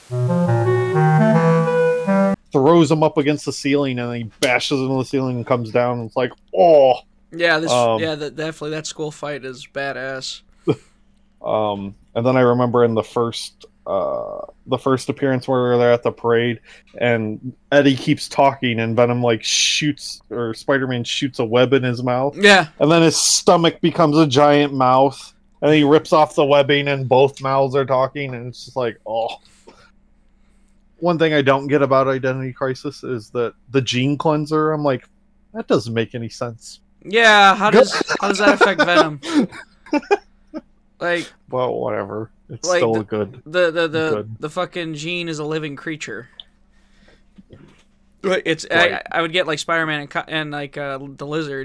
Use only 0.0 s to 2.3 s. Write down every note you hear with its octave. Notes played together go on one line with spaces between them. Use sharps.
B2
F3
A#2
F#4
D#3
A3
E3
B4
G3